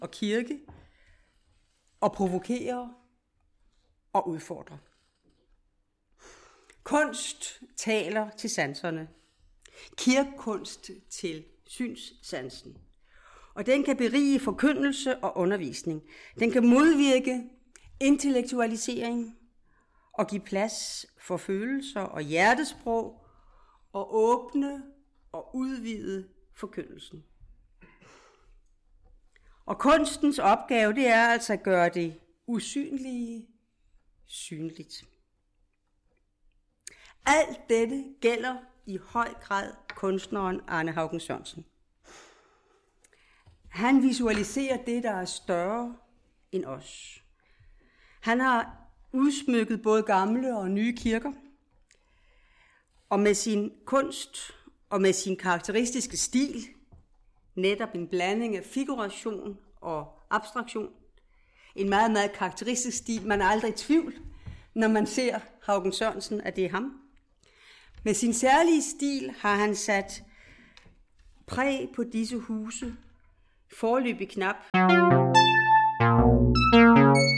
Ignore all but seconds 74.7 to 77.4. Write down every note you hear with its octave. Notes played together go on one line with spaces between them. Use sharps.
F#3
F4
C3
A5
A#2
B1
E6
A#3
C#3
C#7